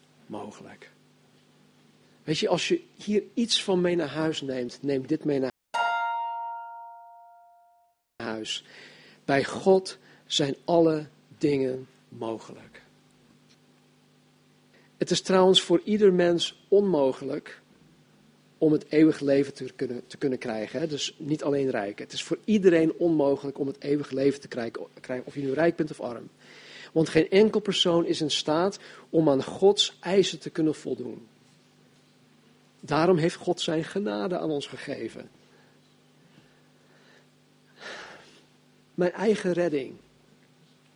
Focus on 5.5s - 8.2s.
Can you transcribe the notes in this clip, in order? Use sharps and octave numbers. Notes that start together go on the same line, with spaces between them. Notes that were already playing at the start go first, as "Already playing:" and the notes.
F5 A#5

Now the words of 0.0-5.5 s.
mogelijk. Weet je, als je hier iets van mee naar huis neemt, neem dit mee naar